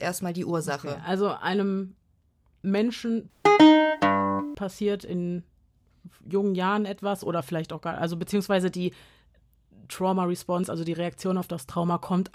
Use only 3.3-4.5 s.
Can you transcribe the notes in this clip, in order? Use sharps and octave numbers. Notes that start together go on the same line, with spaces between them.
G#4
D#4
G2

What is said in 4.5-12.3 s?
passiert in jungen Jahren etwas oder vielleicht auch gar, also beziehungsweise die Trauma Response, also die Reaktion auf das Trauma kommt